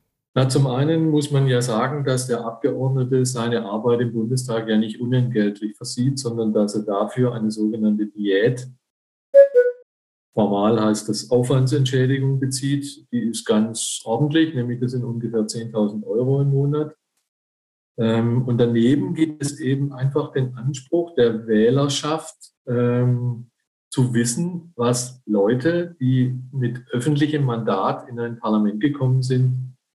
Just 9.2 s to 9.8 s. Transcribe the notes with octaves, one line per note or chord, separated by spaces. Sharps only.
C#5
B4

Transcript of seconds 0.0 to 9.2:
Na, zum einen muss man ja sagen, dass der Abgeordnete seine Arbeit im Bundestag ja nicht unentgeltlich versieht, sondern dass er dafür eine sogenannte Diät,